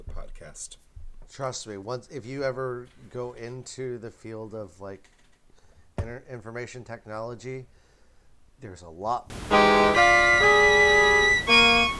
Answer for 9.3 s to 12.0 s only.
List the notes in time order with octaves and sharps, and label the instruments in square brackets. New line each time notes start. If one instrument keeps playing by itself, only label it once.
[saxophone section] G#2 E3 G#3 [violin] G4
[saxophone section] F4 D5 F5 [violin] B6
[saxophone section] G3 G#4
[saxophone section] A#3 [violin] C#6 D#7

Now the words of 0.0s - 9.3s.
podcast. Trust me, once if you ever go into the field of like information technology, there's a lot